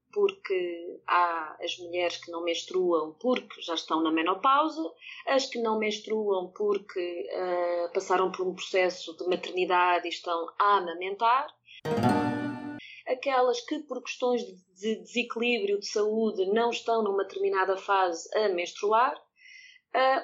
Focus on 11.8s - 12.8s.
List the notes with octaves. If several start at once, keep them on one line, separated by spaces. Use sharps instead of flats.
D#3
A#3
A#2
B2
D4